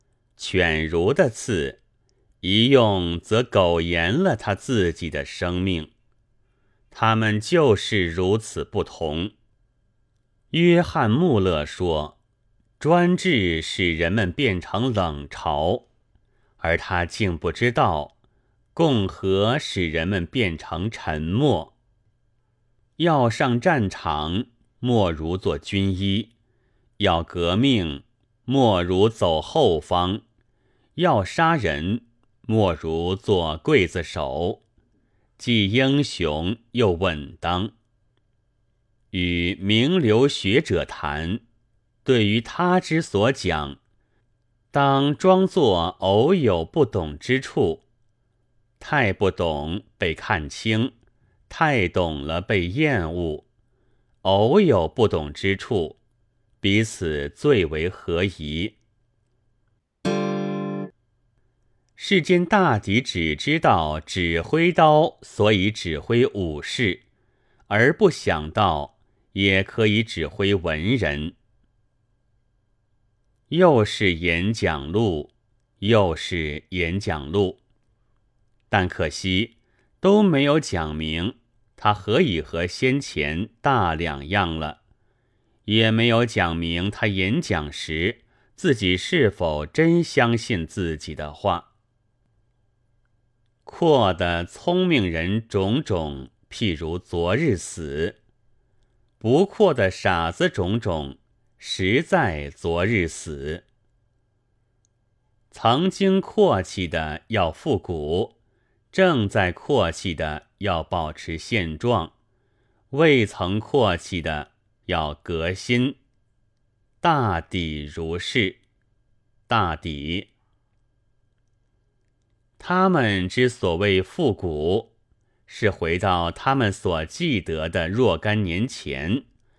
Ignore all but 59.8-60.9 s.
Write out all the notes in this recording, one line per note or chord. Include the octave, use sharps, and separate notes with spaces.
D3 G3 F4 C5